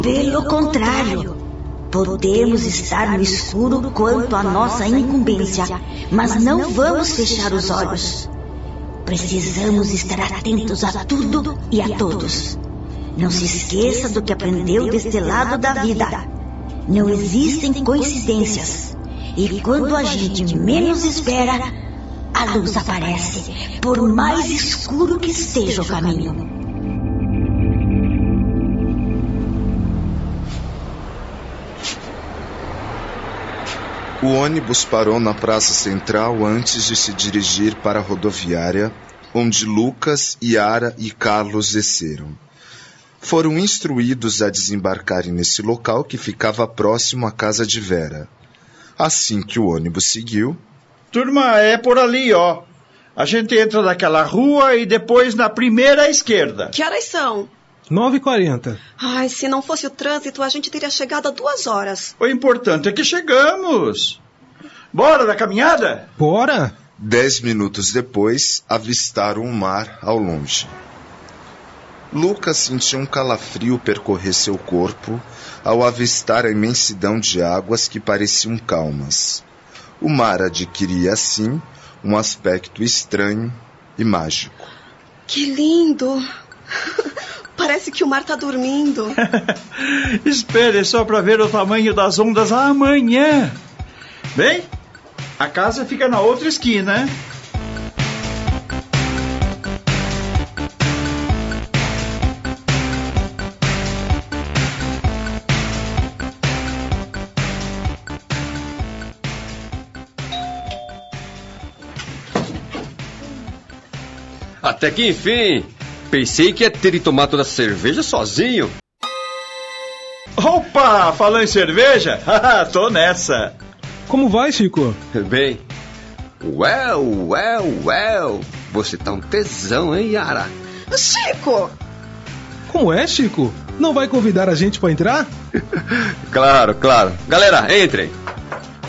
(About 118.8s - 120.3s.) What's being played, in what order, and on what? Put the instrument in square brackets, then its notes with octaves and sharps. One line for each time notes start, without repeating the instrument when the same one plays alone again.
[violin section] C5 A5 B6 [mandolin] D#6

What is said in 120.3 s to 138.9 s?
Opa, falando em cerveja? Tô nessa. Como vai, Chico? Bem. Well, well, well. Você tá um tesão, hein, Yara? Chico! Como é, Chico? Não vai convidar a gente para entrar? claro, claro. Galera, entrem.